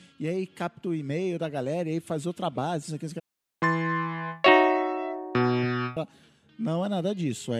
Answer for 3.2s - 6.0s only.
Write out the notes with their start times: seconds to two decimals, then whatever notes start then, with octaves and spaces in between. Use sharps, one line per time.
3.62 E3 C6 A6
4.44 D#4 F#4 C#5 E5
5.35 B2